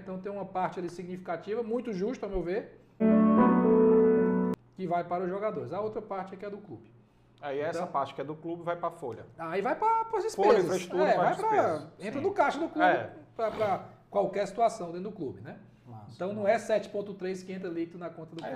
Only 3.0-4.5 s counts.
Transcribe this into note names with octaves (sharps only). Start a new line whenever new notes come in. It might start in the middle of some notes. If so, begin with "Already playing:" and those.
Already playing: F#3 A3 D4 A4
D4
F#3 B3
A3
A4
F#3